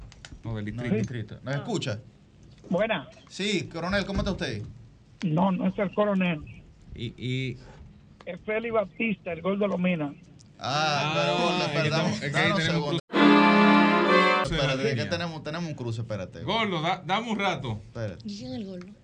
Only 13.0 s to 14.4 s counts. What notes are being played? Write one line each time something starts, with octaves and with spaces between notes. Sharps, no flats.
F3 G#3 D4 E4 F4
F#3 C5 D5